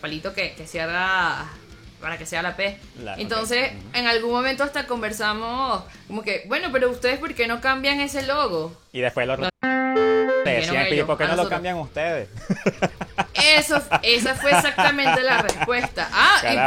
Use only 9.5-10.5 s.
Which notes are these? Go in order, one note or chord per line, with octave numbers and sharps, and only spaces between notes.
C4
A4
C5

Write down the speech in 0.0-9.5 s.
palito que, que cierra para que sea la P. La- Entonces, en algún momento hasta conversamos como que, bueno, pero ustedes, ¿por qué no cambian ese logo? Y después el otro Nos